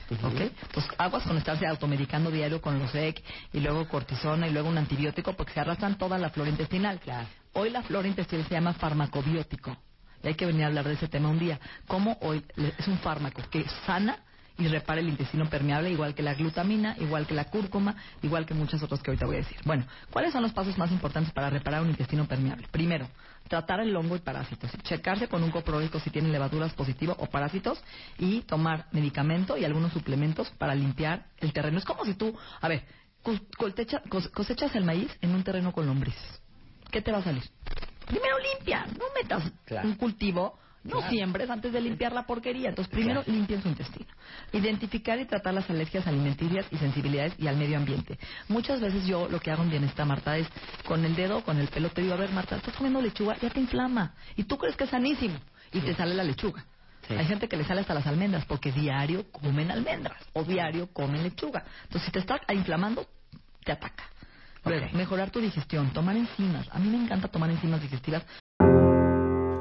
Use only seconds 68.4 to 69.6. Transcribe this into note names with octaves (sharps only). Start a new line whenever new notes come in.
F2 C3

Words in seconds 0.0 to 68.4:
¿Ok? Pues aguas con estarse automedicando diario con los EC y luego cortisona y luego un antibiótico porque se arrastran toda la flora intestinal. Hoy la flora intestinal se llama farmacobiótico. Y hay que venir a hablar de ese tema un día. Cómo hoy es un fármaco que sana y repara el intestino permeable, igual que la glutamina, igual que la cúrcuma, igual que muchas otras que ahorita voy a decir. Bueno, ¿cuáles son los pasos más importantes para reparar un intestino permeable? Primero, tratar el hongo y parásitos. Checarse con un coprológico si tiene levaduras positivas o parásitos y tomar medicamento y algunos suplementos para limpiar el terreno. Es como si tú, a ver, cosechas el maíz en un terreno con lombrices. ¿Qué te va a salir? Primero limpia, no metas un cultivo No siembres antes de limpiar la porquería. Entonces, primero limpien su intestino. Identificar y tratar las alergias alimenticias y sensibilidades y al medio ambiente. Muchas veces yo lo que hago en bienestar, Marta, es con el dedo, con el pelo, te digo, a ver, Marta, estás comiendo lechuga, ya te inflama. Y tú crees que es sanísimo. Y te sale la lechuga. Hay gente que le sale hasta las almendras porque diario comen almendras o diario comen lechuga. Entonces, si te está inflamando, te ataca. Mejorar tu digestión, tomar enzimas. A mí me encanta tomar enzimas digestivas,